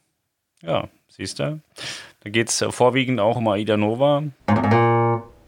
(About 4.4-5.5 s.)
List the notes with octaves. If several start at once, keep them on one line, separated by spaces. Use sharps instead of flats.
G#2
E2
G#2
A#2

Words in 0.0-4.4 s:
Ja, siehst du? Da geht es vorwiegend auch um Aida Nova,